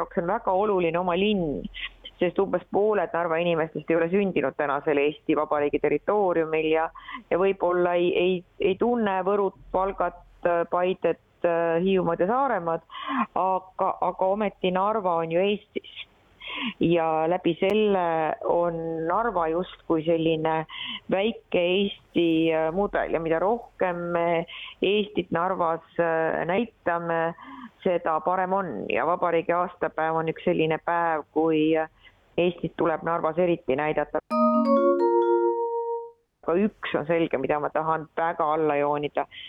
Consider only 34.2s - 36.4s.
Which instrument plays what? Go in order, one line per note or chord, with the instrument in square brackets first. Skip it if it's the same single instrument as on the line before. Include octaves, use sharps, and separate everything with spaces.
[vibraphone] A#3 D#5 D#6
C#4
C#5 C#6
F4
F4 A#4 A#5
F4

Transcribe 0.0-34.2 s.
jaoks on väga oluline oma linn, sest umbes pooled Narva inimestest ei ole sündinud tänasel Eesti Vabariigi territooriumil ja, ja võib-olla ei, ei, ei tunne Võrut, Valgat, Paidet, Hiiumaad ja Saaremaad, aga, aga ometi Narva on ju Eestis ja läbi selle on Narva justkui selline väike Eesti äh, mudel ja mida rohkem me Eestit Narvas äh, näitame, seda parem on. Ja vabariigi aastapäev on üks selline päev, kui Eestit tuleb Narvas eriti näidata,